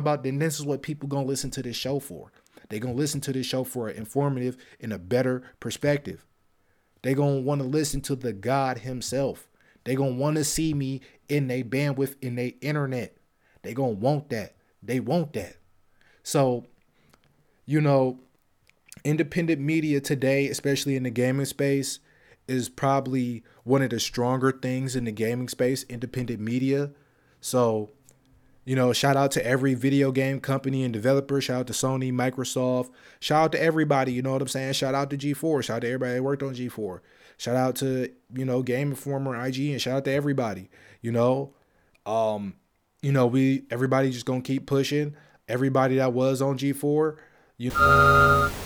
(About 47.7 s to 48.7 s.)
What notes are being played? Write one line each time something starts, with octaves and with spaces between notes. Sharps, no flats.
E2 C#3 B4 D#6 F6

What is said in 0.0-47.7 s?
about, then this is what people gonna listen to this show for. They're gonna listen to this show for an informative and a better perspective. They're gonna want to listen to the God Himself. They're gonna want to see me in their bandwidth in their internet. They're gonna want that. They want that. So, you know, independent media today, especially in the gaming space, is probably one of the stronger things in the gaming space, independent media. So, you know, shout out to every video game company and developer. Shout out to Sony, Microsoft. Shout out to everybody. You know what I'm saying? Shout out to G4. Shout out to everybody that worked on G4. Shout out to, you know, Game Informer, IG, and shout out to everybody. You know, um, you know, we everybody just gonna keep pushing. Everybody that was on G4, you